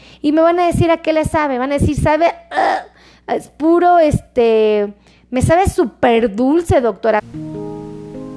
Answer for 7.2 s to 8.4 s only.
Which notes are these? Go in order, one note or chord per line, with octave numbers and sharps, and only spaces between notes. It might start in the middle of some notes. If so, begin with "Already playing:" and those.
Already playing: A#2 F3 A#3
D#3 D#4
G#3 G#4
C4 C5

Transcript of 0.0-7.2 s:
Y me van a decir a qué le sabe, van a decir, sabe, es puro, este, me sabe súper dulce, doctora.